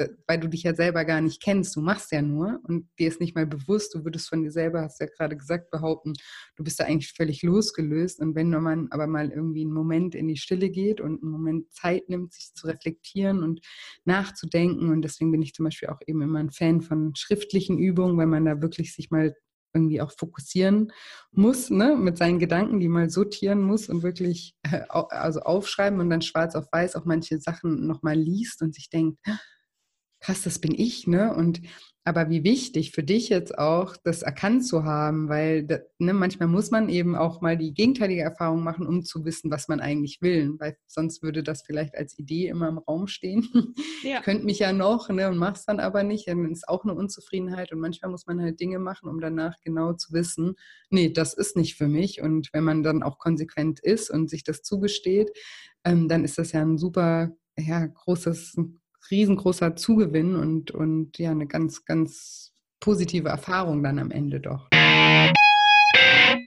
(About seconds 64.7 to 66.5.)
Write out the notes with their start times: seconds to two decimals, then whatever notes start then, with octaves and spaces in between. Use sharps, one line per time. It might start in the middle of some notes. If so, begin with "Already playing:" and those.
64.73 D#2
65.36 G#5
65.95 B3 C5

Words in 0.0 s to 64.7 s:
weil du dich ja selber gar nicht kennst, du machst ja nur und dir ist nicht mal bewusst, du würdest von dir selber, hast ja gerade gesagt, behaupten, du bist da eigentlich völlig losgelöst. Und wenn man aber mal irgendwie einen Moment in die Stille geht und einen Moment Zeit nimmt, sich zu reflektieren und nachzudenken und deswegen bin ich zum Beispiel auch eben immer ein Fan von schriftlichen Übungen, weil man da wirklich sich mal irgendwie auch fokussieren muss, ne, mit seinen Gedanken, die mal sortieren muss und wirklich äh, also aufschreiben und dann schwarz auf weiß auch manche Sachen nochmal liest und sich denkt, krass, das bin ich, ne? Und aber wie wichtig für dich jetzt auch, das erkannt zu haben, weil ne, manchmal muss man eben auch mal die gegenteilige Erfahrung machen, um zu wissen, was man eigentlich will, weil sonst würde das vielleicht als Idee immer im Raum stehen. Ja. Könnt mich ja noch, ne, und mach's dann aber nicht, dann ist auch eine Unzufriedenheit und manchmal muss man halt Dinge machen, um danach genau zu wissen, nee, das ist nicht für mich und wenn man dann auch konsequent ist und sich das zugesteht, ähm, dann ist das ja ein super ja, großes riesengroßer Zugewinn und, und ja, eine ganz, ganz positive Erfahrung dann am Ende doch.